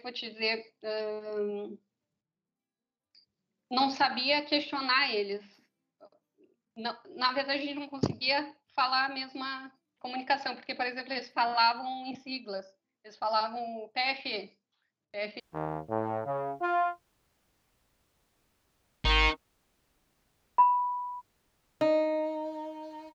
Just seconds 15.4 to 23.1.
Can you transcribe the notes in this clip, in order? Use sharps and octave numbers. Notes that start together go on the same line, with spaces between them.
D#2
A2
C#3
F4
G#1 D#3 D#4
B5
D#4